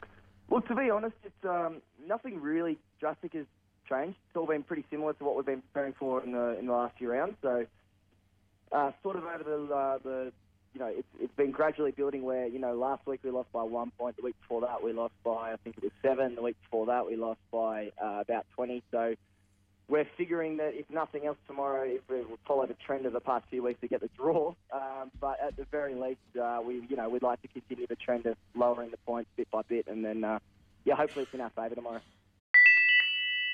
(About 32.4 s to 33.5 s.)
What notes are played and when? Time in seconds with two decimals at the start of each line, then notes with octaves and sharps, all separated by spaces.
32.54 B6
32.66 E7
32.77 E7
32.89 F#7
33.00 B6